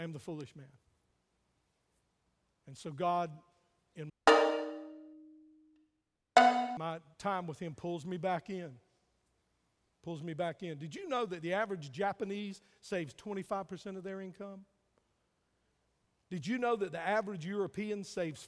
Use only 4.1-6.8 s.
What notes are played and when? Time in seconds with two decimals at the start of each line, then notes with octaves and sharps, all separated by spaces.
4.27 D#4 A#4 D5
6.37 B3 F#5